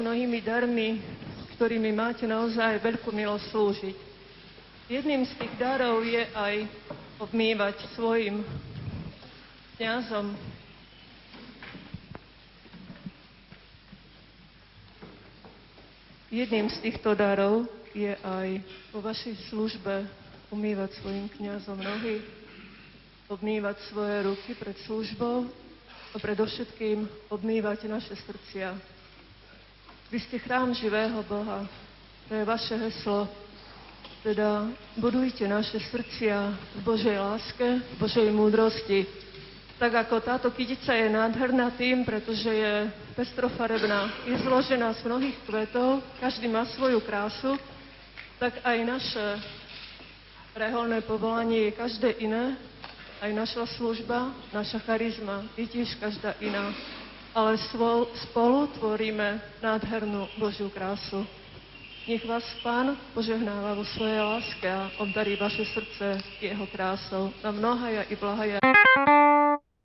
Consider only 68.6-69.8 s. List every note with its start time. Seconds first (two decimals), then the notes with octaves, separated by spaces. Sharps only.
68.63 C4
68.74 G#4
68.85 C5
68.96 C#4
69.07 D4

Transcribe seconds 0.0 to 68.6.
mnohými darmi, ktorými máte naozaj veľkú milosť slúžiť. Jedným z tých darov je aj obmývať svojim kňazom. Jedným z týchto darov je aj vo vašej službe umývať svojim kňazom nohy, obmývať svoje ruky pred službou a predovšetkým obmývať naše srdcia. Vy ste chrám živého Boha. To je vaše heslo. Teda budujte naše srdcia v Božej láske, v Božej múdrosti, tak ako táto kytica je nádherná tým, pretože je pestrofarebná, je zložená z mnohých kvetov, každý má svoju krásu, tak aj naše reholné povolanie je každé iné, aj naša služba, naša charizma je tiež každá iná. Ale spolu tvoríme nádhernú Božiu krásu. Nech vás Pán požehnáva vo svojej láske a obdarí vaše srdce jeho krásou na mnohaja i blahaja